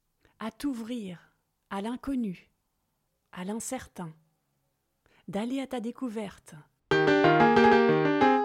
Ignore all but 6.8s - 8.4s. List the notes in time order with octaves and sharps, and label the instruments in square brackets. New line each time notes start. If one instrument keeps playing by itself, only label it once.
[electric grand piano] D#3 [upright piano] G4
[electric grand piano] D4 [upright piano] G4
[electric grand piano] D#3 [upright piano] F4
[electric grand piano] A#3 [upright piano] G#4
[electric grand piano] A#3 [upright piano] G4
[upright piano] G#4
[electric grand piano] A#3 [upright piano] G4
[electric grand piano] D#3
D4
[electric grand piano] C4 [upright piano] G#4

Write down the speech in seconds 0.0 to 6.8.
à t'ouvrir à l'inconnu, à l'incertain, d'aller à ta découverte,